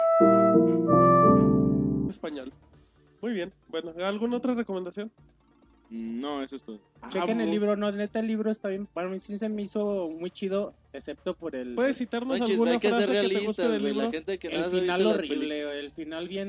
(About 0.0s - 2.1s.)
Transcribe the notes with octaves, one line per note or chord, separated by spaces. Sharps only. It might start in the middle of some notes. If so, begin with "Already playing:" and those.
Already playing: E5
A#2 G3 A#3 E4
F3 A#3 E4 A#4
C2 C3 F3 D5
D2 C3 G3 D4 A4